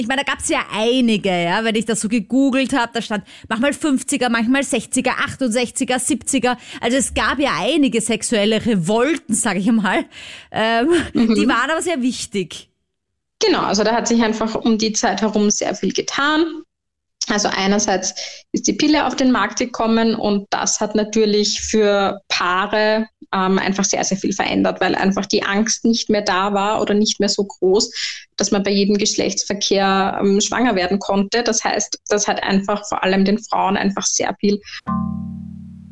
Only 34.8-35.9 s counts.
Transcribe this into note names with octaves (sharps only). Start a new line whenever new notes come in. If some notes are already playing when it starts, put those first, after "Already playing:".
F2 D3 F#3 A3 C6 D6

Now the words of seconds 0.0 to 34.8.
Ich meine, da gab es ja einige, ja, wenn ich das so gegoogelt habe, da stand manchmal 50er, manchmal 60er, 68er, 70er. Also es gab ja einige sexuelle Revolten, sage ich mal. Ähm, mhm. Die waren aber sehr wichtig. Genau, also da hat sich einfach um die Zeit herum sehr viel getan. Also einerseits ist die Pille auf den Markt gekommen und das hat natürlich für Paare ähm, einfach sehr, sehr viel verändert, weil einfach die Angst nicht mehr da war oder nicht mehr so groß, dass man bei jedem Geschlechtsverkehr ähm, schwanger werden konnte. Das heißt, das hat einfach vor allem den Frauen einfach sehr viel